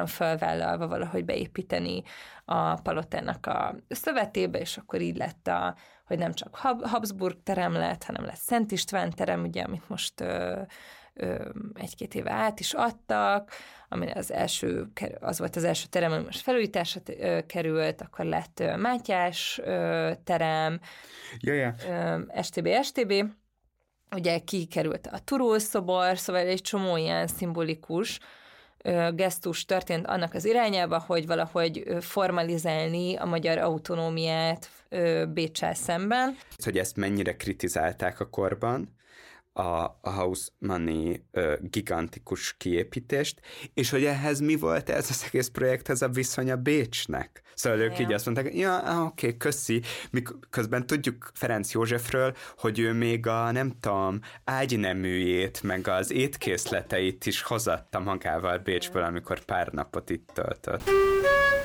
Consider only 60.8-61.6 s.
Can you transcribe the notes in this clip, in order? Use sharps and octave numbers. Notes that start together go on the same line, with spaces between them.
G4
C#5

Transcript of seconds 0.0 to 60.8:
felvállalva valahogy beépíteni a palotának a szövetébe, és akkor így lett a, hogy nem csak Habsburg terem lett, hanem lett Szent István terem, ugye, amit most egy-két éve át is adtak, ami az első, az volt az első terem, ami most felújításra került, akkor lett Mátyás terem, ja, ja. STB, STB, ugye kikerült a Turul szobor, szóval egy csomó ilyen szimbolikus gesztus történt annak az irányába, hogy valahogy formalizálni a magyar autonómiát Bécsel szemben. Hogy ezt mennyire kritizálták a korban, a, Hausmanni ö, gigantikus kiépítést, és hogy ehhez mi volt ez az egész projekthez a viszony a Bécsnek. Szóval ők ja. így azt mondták, ja, oké, okay, köszi, miközben tudjuk Ferenc Józsefről, hogy ő még a, nem tudom, ágyneműjét, meg az étkészleteit is hozatta magával Bécsből, amikor pár napot itt töltött.